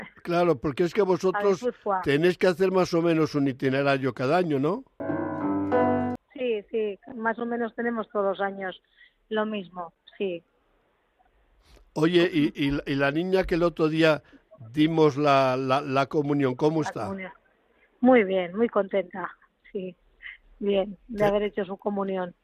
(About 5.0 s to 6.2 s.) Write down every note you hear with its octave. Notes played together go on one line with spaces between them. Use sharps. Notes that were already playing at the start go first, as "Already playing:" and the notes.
Already playing: G1 C#4
D#3
G2
G1 B3